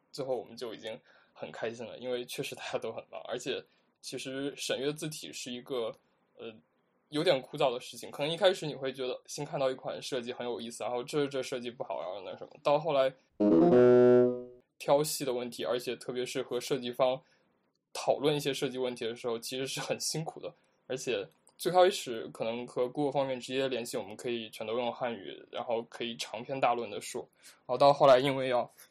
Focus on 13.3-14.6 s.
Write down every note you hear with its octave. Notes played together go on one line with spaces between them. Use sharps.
G#2
E2
F3
B2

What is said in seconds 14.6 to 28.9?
挑细的问题，而且特别是和设计方讨论一些设计问题的时候，其实是很辛苦的。而且 最开始可能和 Google 方面直接联系，我们可以全都用汉语，然后可以长篇大论的说，然后到后来因为要。